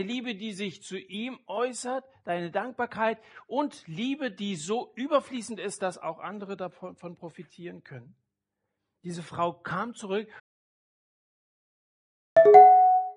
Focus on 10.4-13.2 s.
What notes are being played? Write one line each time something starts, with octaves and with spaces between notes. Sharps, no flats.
E5
G#4
F#5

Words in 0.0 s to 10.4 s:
Liebe, die sich zu ihm äußert, deine Dankbarkeit und Liebe, die so überfließend ist, dass auch andere davon profitieren können. Diese Frau kam zurück